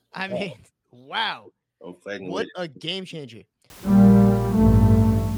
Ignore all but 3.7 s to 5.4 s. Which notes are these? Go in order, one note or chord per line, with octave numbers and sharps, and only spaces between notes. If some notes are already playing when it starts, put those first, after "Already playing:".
A#1 A#2 G3
A1 G2 A3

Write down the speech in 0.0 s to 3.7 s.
I mean, wow. What a game changer.